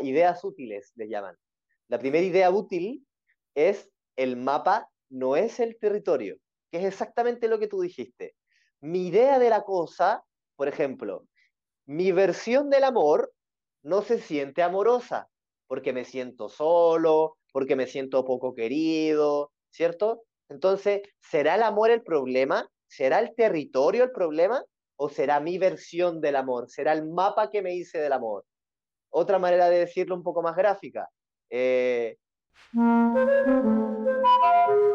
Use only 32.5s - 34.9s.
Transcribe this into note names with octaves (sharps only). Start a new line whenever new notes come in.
A#3
C5
C#5
C4
A3
C5
B5
F5
G#4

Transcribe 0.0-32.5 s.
Ideas útiles, le llaman la primera idea útil es el mapa no es el territorio, que es exactamente lo que tú dijiste. Mi idea de la cosa, por ejemplo, mi versión del amor no se siente amorosa, porque me siento solo, porque me siento poco querido, ¿cierto? Entonces, ¿será el amor el problema? ¿Será el territorio el problema? ¿O será mi versión del amor? ¿Será el mapa que me hice del amor? Otra manera de decirlo un poco más gráfica. Eh,